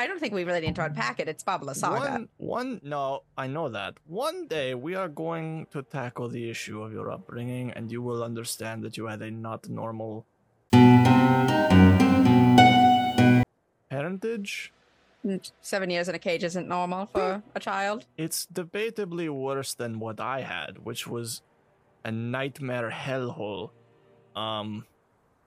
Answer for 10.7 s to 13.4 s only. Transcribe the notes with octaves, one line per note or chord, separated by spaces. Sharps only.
B2
C3
D#4
F#2
C4
B2
F#5
B2